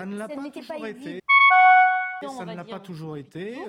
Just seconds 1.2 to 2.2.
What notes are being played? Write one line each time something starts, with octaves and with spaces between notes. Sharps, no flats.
C#6
C#6
F#5